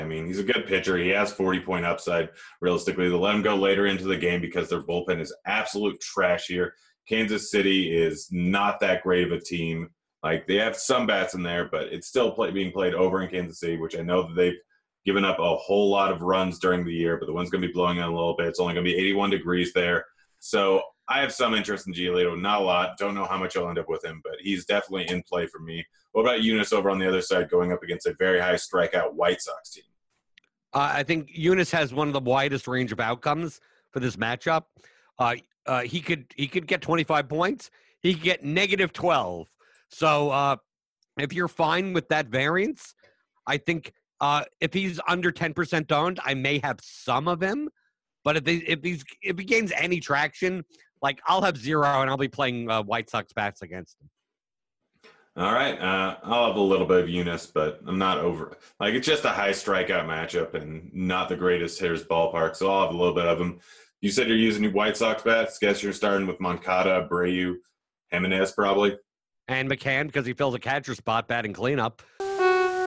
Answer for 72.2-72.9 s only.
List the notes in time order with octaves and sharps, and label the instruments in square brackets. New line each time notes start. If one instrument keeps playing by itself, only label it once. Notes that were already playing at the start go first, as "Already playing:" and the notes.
Already playing: [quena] G4
[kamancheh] F#4
[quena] F#4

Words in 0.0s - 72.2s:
I mean, he's a good pitcher. He has 40 point upside. Realistically, they'll let him go later into the game because their bullpen is absolute trash here. Kansas City is not that great of a team. Like they have some bats in there, but it's still play, being played over in Kansas City, which I know that they've given up a whole lot of runs during the year. But the wind's going to be blowing in a little bit. It's only going to be 81 degrees there, so I have some interest in Giolito, not a lot. Don't know how much I'll end up with him, but he's definitely in play for me. What about Junis over on the other side, going up against a very high strikeout White Sox team? Uh, I think Junis has one of the widest range of outcomes for this matchup. Uh, uh, he could he could get 25 points. He could get negative 12. So uh, if you're fine with that variance, I think uh, if he's under 10% owned, I may have some of him. But if he, if he's if he gains any traction, like I'll have zero and I'll be playing uh, White Sox bats against him. All right, uh, I'll have a little bit of Junis, but I'm not over. Like it's just a high strikeout matchup and not the greatest hitters ballpark, so I'll have a little bit of them. You said you're using White Sox bats. Guess you're starting with Moncada, Abreu, Jimenez, probably, and McCann because he fills a catcher spot, batting cleanup.